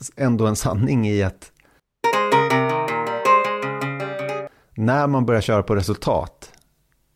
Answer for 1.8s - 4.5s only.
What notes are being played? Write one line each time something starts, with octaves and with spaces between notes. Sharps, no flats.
A#4
G#3 C5
C#3 A#4
C3 A#4
D#3
A#2
G3
G#3 C5
G#3
C#3
C#3
G3
C#3
G#4